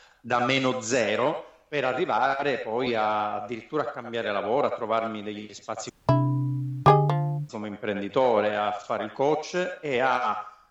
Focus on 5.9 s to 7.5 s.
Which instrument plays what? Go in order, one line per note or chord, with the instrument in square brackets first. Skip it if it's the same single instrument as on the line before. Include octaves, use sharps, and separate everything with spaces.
[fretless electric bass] C3 D4 [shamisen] E4
[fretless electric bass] D3 [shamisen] G4 G#4 D#5
[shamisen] F3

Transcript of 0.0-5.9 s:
da meno zero per arrivare poi a, addirittura a cambiare lavoro, a trovarmi degli spazi